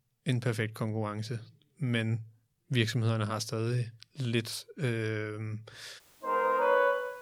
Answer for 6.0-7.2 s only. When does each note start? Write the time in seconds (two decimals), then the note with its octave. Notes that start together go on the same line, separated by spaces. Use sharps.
6.23 G#3 B3 D#4 A#4 C5
6.57 B4 C#5